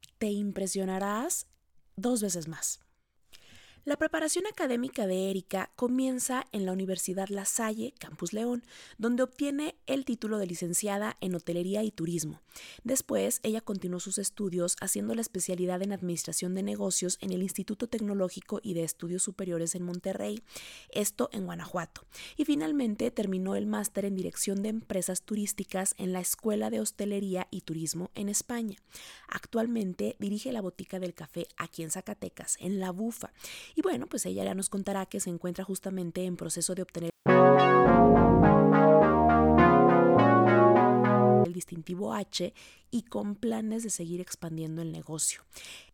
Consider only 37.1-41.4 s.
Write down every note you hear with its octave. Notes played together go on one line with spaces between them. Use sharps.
C#3 F#3 B3 F#4 C#5
C#3 F#3 B3 F#4 C#5
G#1 F#2 C#3 F3 A#3
G#1 F#2 C#3 F3 A#3
D#3 G#3 C#4
D#3 G#3 C#4
D#2 D#3 A#3
D#2 D#3 A#3
C#3 F3 B3 F4
C#3 F3 B3 F4
A#2 G#3 C#4 F#4
A#2 G#3 C#4 F#4
B2 G#3 B3
B2 G#3 B3